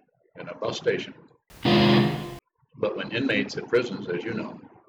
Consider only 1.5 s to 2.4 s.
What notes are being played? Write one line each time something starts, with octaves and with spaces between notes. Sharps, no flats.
C3 D#3 G#3 F4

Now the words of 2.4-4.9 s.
But when inmates at prisons, as you know,